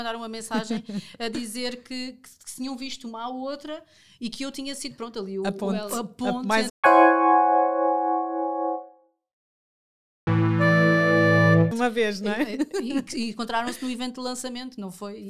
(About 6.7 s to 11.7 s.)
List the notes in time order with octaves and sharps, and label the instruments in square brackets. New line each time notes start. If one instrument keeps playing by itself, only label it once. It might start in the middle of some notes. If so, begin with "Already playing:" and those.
[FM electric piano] E4 C5 C#5 F#5 G#5 C#6
[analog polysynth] A2 E3
[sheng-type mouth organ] D5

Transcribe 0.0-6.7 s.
mandaram uma mensagem a dizer que, que, que tinham visto uma à outra e que eu tinha sido, pronto, ali o, a ponte, o, a ponte a, mais